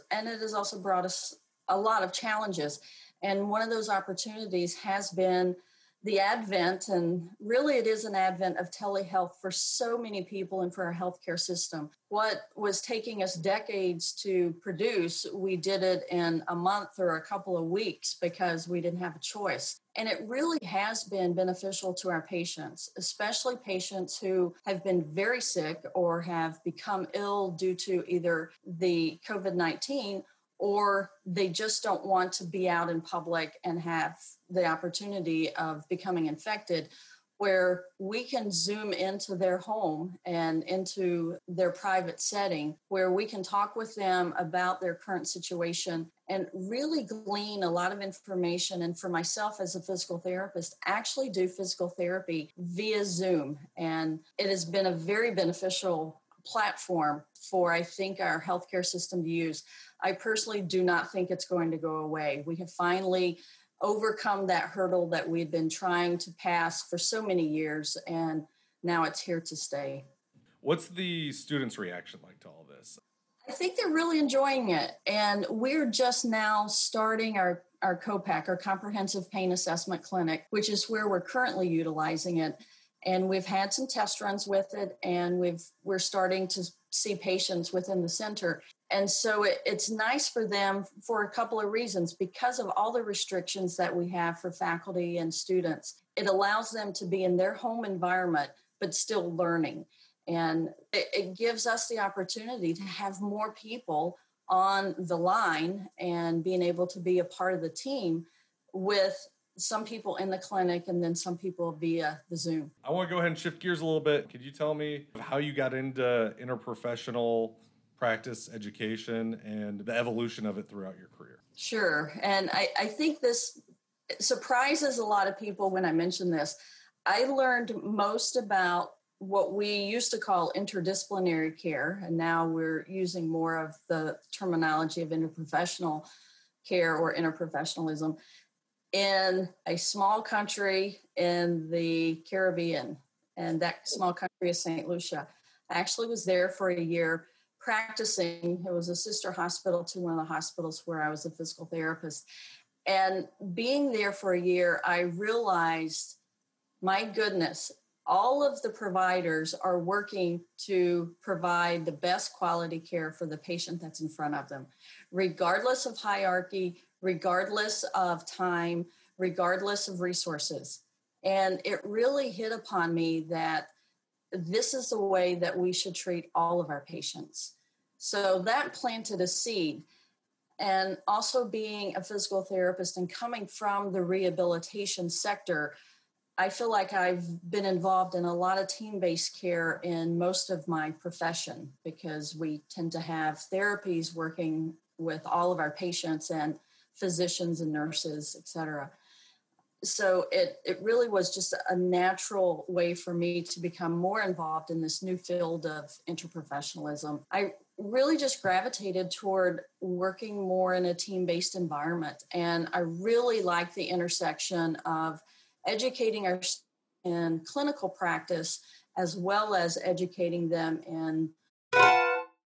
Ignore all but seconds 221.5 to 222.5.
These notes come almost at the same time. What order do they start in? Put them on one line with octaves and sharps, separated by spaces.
B4 F#5 F4 A5